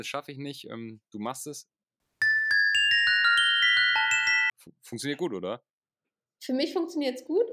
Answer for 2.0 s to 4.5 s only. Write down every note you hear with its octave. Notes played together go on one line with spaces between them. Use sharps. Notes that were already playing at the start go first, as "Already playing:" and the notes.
A6
G#6
F7
A#6
F#6
F6
G7
B6
F#6
A5
E7
B6